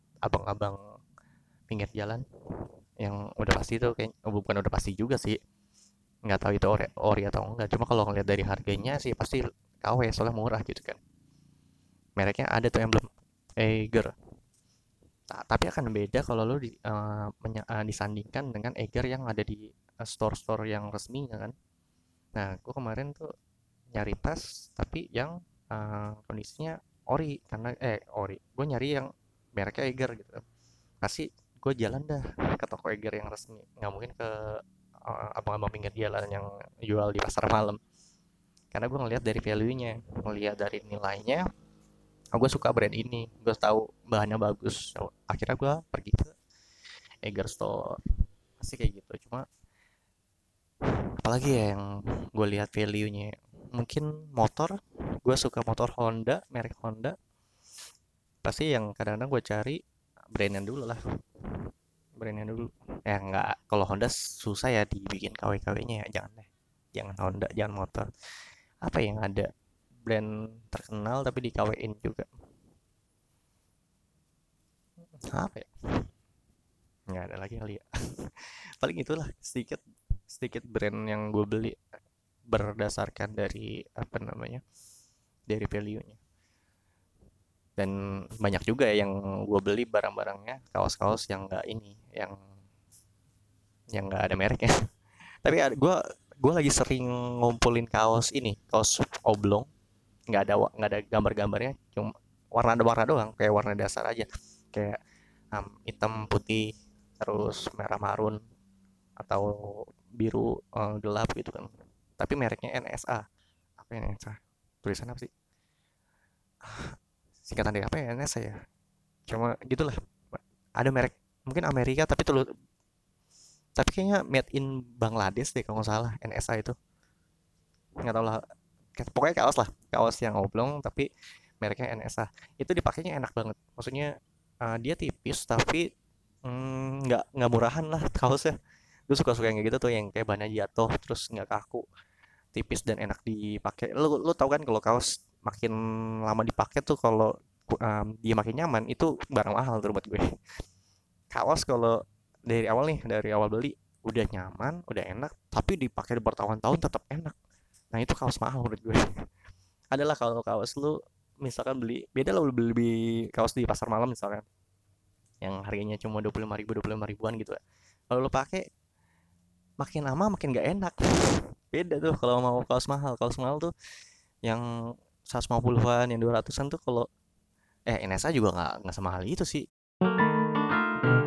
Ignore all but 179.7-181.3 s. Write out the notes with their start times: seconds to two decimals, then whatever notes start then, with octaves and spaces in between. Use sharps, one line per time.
180.01 F#3 A3 A#3
180.18 D#3 A3 B5 A6
180.55 D4 F#4
180.69 D#4 F4 E5
181.03 B2 D3 G3 F6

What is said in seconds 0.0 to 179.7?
abang-abang pinggir jalan. Yang udah pasti tuh kayak oh, bukan udah pasti juga sih nggak tahu itu ori, ori atau enggak. Cuma kalau ngeliat dari harganya sih pasti KW soalnya murah gitu kan. Mereknya ada tuh emblem Eiger nah, tapi akan beda kalau lo di, uh, uh, disandingkan dengan Eiger yang ada di uh, store-store yang resmi ya kan? Nah gue kemarin tuh nyari tas tapi yang uh, kondisinya ori karena eh ori. Gue nyari yang mereknya Eiger gitu. Pasti gue jalan dah ke toko Eiger yang resmi. Nggak mungkin ke uh, abang-abang pinggir jalan yang jual di pasar malam. Karena gue ngelihat dari value-nya ngelihat dari nilainya oh, gue suka brand ini gue tahu bahannya bagus. Akhirnya gue pergi ke Eger Store. Pasti kayak gitu. Cuma apalagi ya yang gue lihat value-nya? Mungkin motor gue suka motor Honda merek Honda. Pasti yang kadang-kadang gue cari brandnya dulu lah brandnya dulu. Ya nggak kalau Honda susah ya dibikin KW-KW-nya ya. Jangan deh. Jangan Honda jangan motor. Apa yang ada brand terkenal tapi di KW-in juga? Apa ya? Nggak ada lagi kali ya. Paling itulah sedikit sedikit brand yang gue beli berdasarkan dari apa namanya dari value-nya dan banyak juga yang gue beli barang-barangnya kaos-kaos yang enggak ini yang yang enggak ada mereknya. Tapi gue gue lagi sering ngumpulin kaos ini kaos oblong. Nggak ada nggak ada gambar-gambarnya cuma warna warna doang kayak warna dasar aja. Kayak um, hitam putih terus merah marun atau biru uh, gelap gitu kan. Tapi mereknya NSA apa ya NSA tulisan apa sih singkatan dari apa ya? NSA ya? Cuma gitulah. Ada merek mungkin Amerika tapi tuh tapi kayaknya made in Bangladesh deh kalau nggak salah NSA itu. Nggak tahu lah. Pokoknya kaos lah kaos yang oblong tapi mereknya NSA itu dipakainya enak banget. Maksudnya uh, dia tipis tapi mm, nggak mm, nggak murahan lah kaosnya. Gue suka suka yang gitu tuh yang kayak bahannya jatuh terus nggak kaku. Tipis dan enak dipakai. Lu lu tau kan kalau kaos makin lama dipakai tuh kalau um, dia makin nyaman itu barang mahal tuh buat gue. Kaos kalau dari awal nih dari awal beli udah nyaman udah enak tapi dipakai bertahun-tahun tetap enak. Nah itu kaos mahal menurut gue. Adalah kalau kaos lu misalkan beli beda lo beli, beli kaos di pasar malam misalkan yang harganya cuma dua puluh lima ribu dua puluh lima ribuan gitu kalau lo pakai makin lama makin gak enak. Beda tuh kalau mau kaos mahal. Kaos mahal tuh yang 150-an yang 200-an tuh kalau eh NSA juga nggak nggak sama hal itu sih.